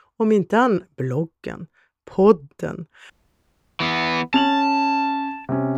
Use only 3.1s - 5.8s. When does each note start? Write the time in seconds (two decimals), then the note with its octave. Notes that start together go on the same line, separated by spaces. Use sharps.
3.80 E3 B3
4.34 C#4 A5 F7 F#7
5.49 C3 C#4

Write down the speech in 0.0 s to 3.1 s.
om inte annat, bloggen, podden,